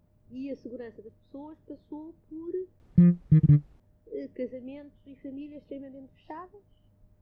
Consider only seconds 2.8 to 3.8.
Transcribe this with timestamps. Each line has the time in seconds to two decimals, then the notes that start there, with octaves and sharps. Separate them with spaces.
2.98 F3
3.32 D#3
3.43 D#3
3.49 D3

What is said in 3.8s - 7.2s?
eh, casamentos e famílias extremamente fechadas